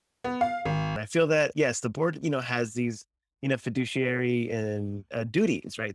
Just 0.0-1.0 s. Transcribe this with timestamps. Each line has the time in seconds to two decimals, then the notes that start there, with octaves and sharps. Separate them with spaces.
0.24 B3
0.41 F5
0.65 G#1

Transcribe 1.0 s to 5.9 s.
I feel that yes, the board, you know, has these, you know, fiduciary and uh, duties, right?